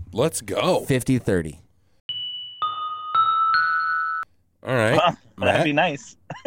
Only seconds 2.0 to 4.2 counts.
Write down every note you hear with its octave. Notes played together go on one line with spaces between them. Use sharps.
F#7
D#6
E6
F#6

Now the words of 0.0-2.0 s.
Let's go. 50 30.